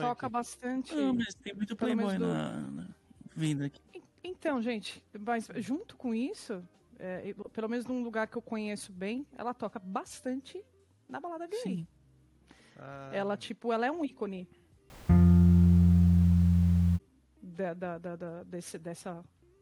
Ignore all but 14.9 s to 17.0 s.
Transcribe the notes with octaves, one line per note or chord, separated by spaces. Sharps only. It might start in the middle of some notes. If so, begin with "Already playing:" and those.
F2 F3